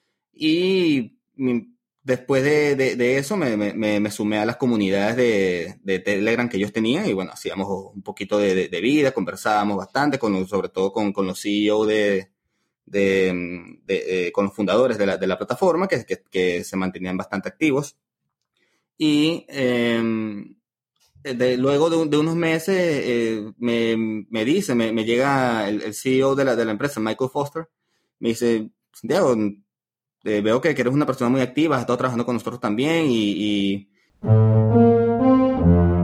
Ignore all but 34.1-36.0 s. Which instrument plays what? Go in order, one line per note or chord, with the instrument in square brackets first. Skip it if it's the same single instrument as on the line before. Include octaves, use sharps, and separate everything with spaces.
[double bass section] A2
A#3
C4
F2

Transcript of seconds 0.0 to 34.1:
Y después de, eso me, sumé a las comunidades de, Telegram que ellos tenían y bueno, hacíamos un poquito de, vida, conversábamos bastante, con, sobre todo con, los CEO de, con los fundadores de la, plataforma que, que, se mantenían bastante activos. Y em, luego de, unos meses eh, me, dice, me, llega el, CEO de la, de la empresa, Michael Foster, me dice, Santiago, eh, veo que, eres una persona muy activa, has estado trabajando con nosotros también y,